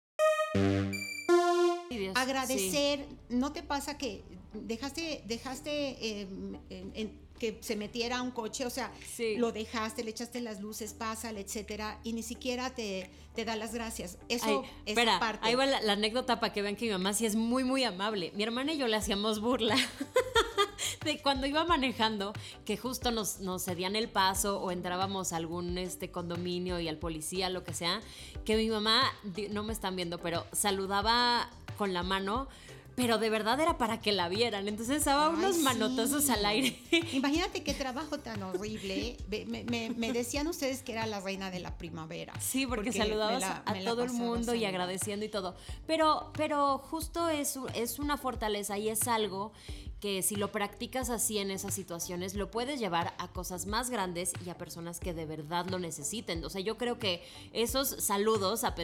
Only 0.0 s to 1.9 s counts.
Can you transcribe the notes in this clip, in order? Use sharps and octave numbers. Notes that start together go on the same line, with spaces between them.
D#5
G2
D7
F4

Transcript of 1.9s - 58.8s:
agradecer, ¿no te pasa que dejaste, dejaste em, que se metiera a un coche, o sea, lo dejaste, le echaste las luces, pásale, etcétera, y ni siquiera te, te da las gracias. Eso es parte. Ahí va la, la anécdota para que vean que mi mamá sí es muy, muy amable. Mi hermana y yo le hacíamos burla. de cuando iba manejando, que justo nos, nos cedían el paso o entrábamos a algún este, condominio y al policía, lo que sea, que mi mamá, no me están viendo, pero saludaba con la mano pero de verdad era para que la vieran. Entonces daba unos manotazos al aire. Imagínate qué trabajo tan horrible. Me, decían ustedes que era la reina de la primavera. Sí, porque, saludabas a todo el mundo y agradeciendo y todo. Pero, pero justo es, es una fortaleza y es algo que si lo practicas así en esas situaciones, lo puedes llevar a cosas más grandes y a personas que de verdad lo necesiten. O sea, yo creo que esos saludos,